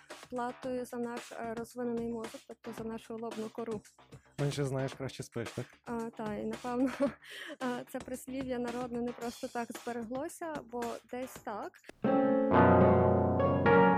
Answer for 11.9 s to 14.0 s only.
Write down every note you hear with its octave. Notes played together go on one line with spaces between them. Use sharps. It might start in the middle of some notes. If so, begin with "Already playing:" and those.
A3 C4 C#4
F#2 B2 F3
G#3 C#5
C#3 C#5
D3 F#3 A#3 C#4 A#4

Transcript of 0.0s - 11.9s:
платою за наш е, розвинений мозок, тобто за нашу лобну кору. Менше знаєш, краще спиш, так? А, та, і напевно це прислів'я народне не просто так збереглося, бо десь так.